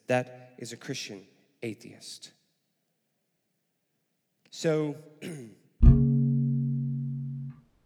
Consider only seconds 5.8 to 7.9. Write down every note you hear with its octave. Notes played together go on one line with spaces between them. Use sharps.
C#3 A#3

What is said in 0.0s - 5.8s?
That is a Christian atheist. So,